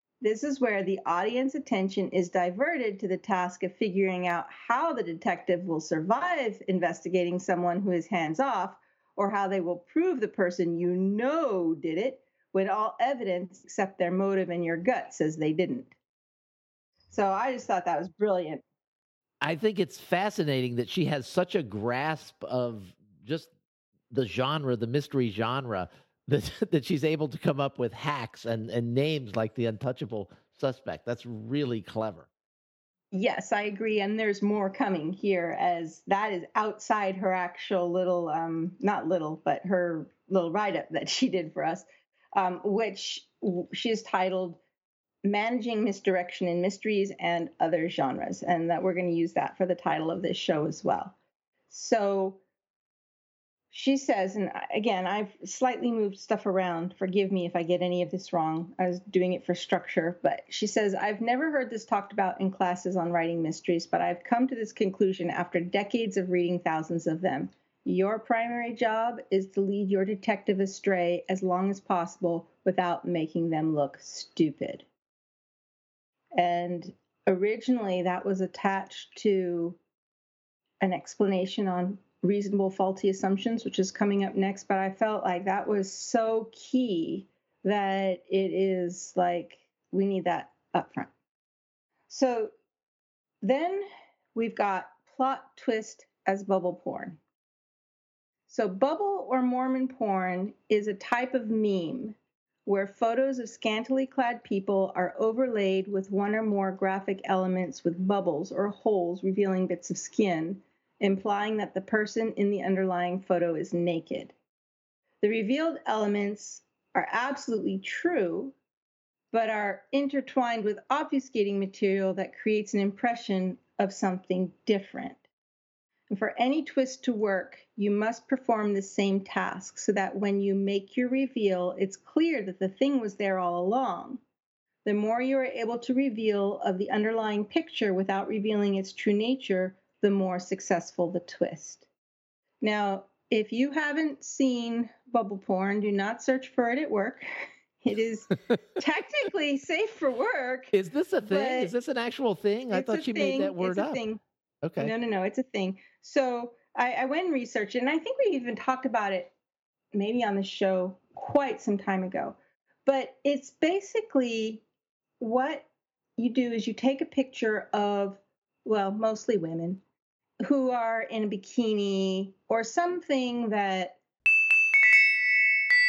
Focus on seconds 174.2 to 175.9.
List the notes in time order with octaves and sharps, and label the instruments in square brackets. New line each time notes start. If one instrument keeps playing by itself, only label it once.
[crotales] E7
E7
C#7
B6
C#7
B6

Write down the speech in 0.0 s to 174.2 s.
This is where the audience attention is diverted to the task of figuring out how the detective will survive investigating someone who is hands off or how they will prove the person you know did it when all evidence except their motive and your gut says they didn't. So I just thought that was brilliant. I think it's fascinating that she has such a grasp of just the genre, the mystery genre, that that she's able to come up with hacks and and names like the untouchable suspect. That's really clever. Yes, I agree, and there's more coming here as that is outside her actual little, um, not little, but her little write up that she did for us, um, which she is titled "Managing Misdirection in Mysteries and Other Genres," and that we're going to use that for the title of this show as well. So she says, and again, I've slightly moved stuff around. Forgive me if I get any of this wrong. I was doing it for structure, but she says, I've never heard this talked about in classes on writing mysteries, but I've come to this conclusion after decades of reading thousands of them. Your primary job is to lead your detective astray as long as possible without making them look stupid. And originally, that was attached to an explanation on reasonable faulty assumptions, which is coming up next. But I felt like that was so key that it is like we need that up front. So then we've got plot twist as bubble porn. So, bubble or Mormon porn is a type of meme where photos of scantily clad people are overlaid with one or more graphic elements with bubbles or holes revealing bits of skin implying that the person in the underlying photo is naked. The revealed elements are absolutely true, but are intertwined with obfuscating material that creates an impression of something different. And for any twist to work, you must perform the same task so that when you make your reveal, it's clear that the thing was there all along. The more you are able to reveal of the underlying picture without revealing its true nature, the more successful the twist. Now, if you haven't seen bubble porn, do not search for it at work. It is technically safe for work. Is this a thing? Is this an actual thing? I thought you thing. made that word it's a up. Thing. Okay. No, no, no. It's a thing. So I, I went and researched it, and I think we even talked about it maybe on the show quite some time ago. But it's basically what you do is you take a picture of, well, mostly women, who are in a bikini or something that